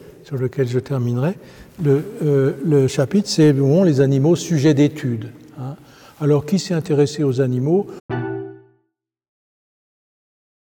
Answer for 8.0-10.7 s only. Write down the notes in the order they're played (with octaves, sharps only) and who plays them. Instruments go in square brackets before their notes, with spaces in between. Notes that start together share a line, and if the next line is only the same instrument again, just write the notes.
[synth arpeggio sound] B2 E4 G4 F#5 A5 F#6